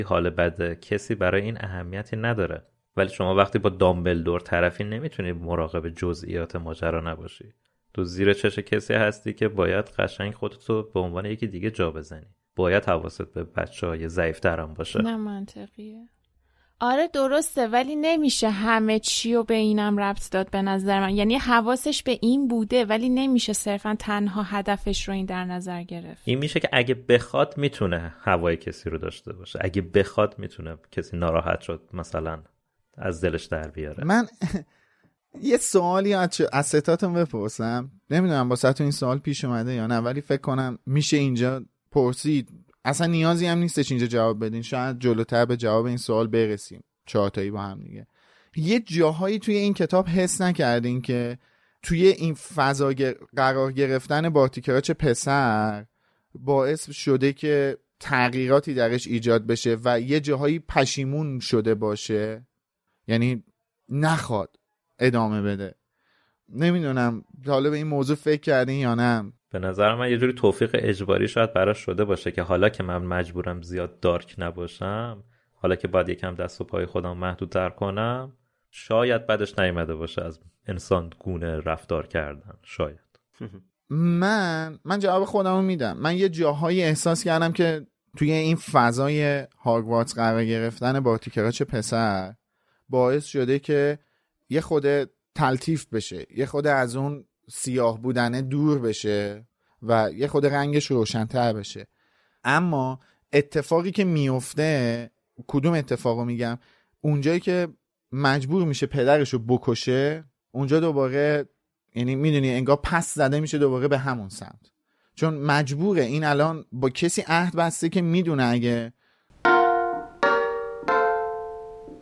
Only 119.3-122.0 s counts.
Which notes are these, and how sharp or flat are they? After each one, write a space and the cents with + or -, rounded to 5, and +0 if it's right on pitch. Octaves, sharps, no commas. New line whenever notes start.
F4 -5 A#4 +0 F#5 +0
G4 +0 A#4 +0 C#5 +40
A4 +0 C5 -20 F5 +0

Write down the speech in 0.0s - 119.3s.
حال بد کسی برای این اهمیتی نداره. ولی شما وقتی با دامبلدور طرفی نمی‌تونی مراقب جزئیات ماجرا نباشی. تو زیر چش کسی هستی که باید قشنگ خودتو به عنوان یکی دیگه جا بزنی. باید حواست به بچه های ضعیف باشه. نه منطقیه. آره درسته ولی نمیشه همه چی رو به اینم ربط داد به نظر من. یعنی حواسش به این بوده ولی نمیشه صرفا تنها هدفش رو این در نظر گرفت. این میشه که اگه بخواد می‌تونه هوای کسی رو داشته باشه. اگه بخواد می‌تونه کسی ناراحت شد مثلا از دلش در بیاره. من یه سوالی از ستاتون بپرسم. نمی‌دونم با تو این سوال پیش اومده یا نه ولی فکر کنم میشه اینجا پرسید. اصلا نیازی هم نیستش اینجا جواب بدین. شاید جلوتر به جواب این سوال برسیم. چهارتایی با هم دیگه. یه جاهایی توی این کتاب حس نکردین که توی این فضا قرار گرفتن بارتیکراچ پسر باعث شده که تغییراتی درش ایجاد بشه و یه جاهایی پشیمون شده باشه؟ یعنی نخواد ادامه بده. نمی‌دونم حالا به این موضوع فکر کردین یا نه. به نظر من یه جوری توفیق اجباری شاید براش شده باشه که حالا که من مجبورم زیاد دارک نباشم حالا که باید یکم دست و پای خودم محدودتر کنم شاید بعدش نیومده باشه از انسان گونه رفتار کردن شاید. من من جواب خودم میدم. من یه جاهایی احساس کردم که توی این فضای هاگوارتس قرار گرفتن با تیکراچ پسر باعث شده که یه خود تلتیف بشه یه خود از اون سیاه بودنه دور بشه و یه خود رنگش روشنتر بشه. اما اتفاقی که میفته کدوم اتفاقو میگم؟ اونجایی که مجبور میشه پدرشو بکشه اونجا دوباره یعنی می‌دونی انگار پس زده میشه دوباره به همون سمت. چون مجبوره. این الان با کسی عهد بسته که می‌دونه اگه